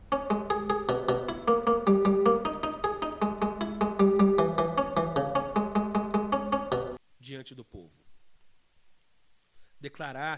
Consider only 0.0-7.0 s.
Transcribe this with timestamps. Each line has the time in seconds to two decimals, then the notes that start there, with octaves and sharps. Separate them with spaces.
0.12 C#4
0.30 G#3
0.50 G#4
0.70 G#4
0.89 B2
1.09 B2
1.29 E4
1.48 A#3
1.67 A#3
1.87 G3
2.05 G3
2.26 A#3
2.45 D#4
2.63 D#4
2.84 G#4
3.02 D#4
3.22 G#3
3.42 G#3
3.61 E4
3.81 G#3
4.00 G3
4.20 G3
4.39 E3
4.58 E3
4.78 C#4
4.97 E3
5.16 C#3
5.35 C#4
5.56 G#3
5.75 G#3
5.95 G#3
6.14 G#3
6.33 C#4
6.53 C#4
6.72 B2